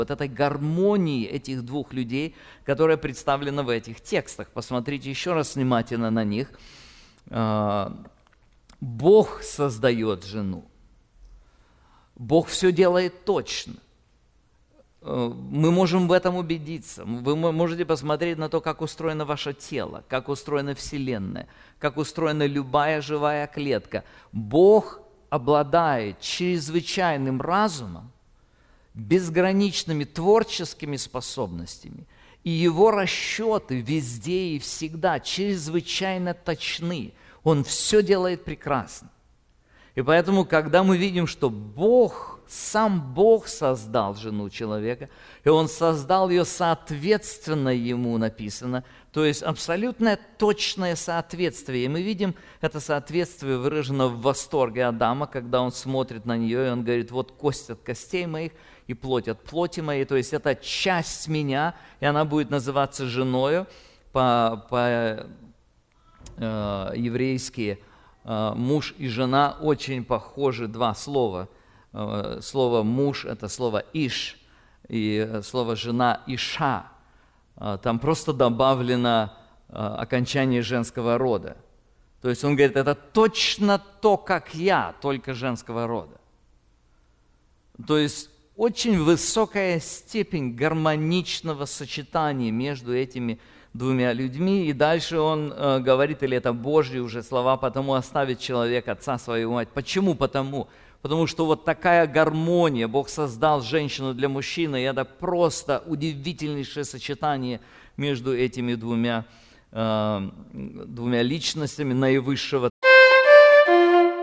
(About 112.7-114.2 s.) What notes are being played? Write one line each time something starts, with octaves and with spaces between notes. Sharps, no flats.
C5
D5
F4